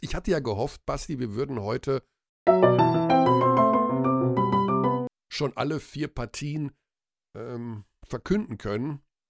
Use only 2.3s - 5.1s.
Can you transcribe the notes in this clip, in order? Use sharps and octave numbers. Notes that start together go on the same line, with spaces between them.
F#3 E5
B2 D5
E3 A5
E3
C4 G5
B2 B5
C4 C6
A3 C6
B3 C6
C3
C4 D6
B2
G3 B5
G3 B5
C3 D6
B3 B5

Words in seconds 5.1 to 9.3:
schon alle vier Partien ähm, verkünden können.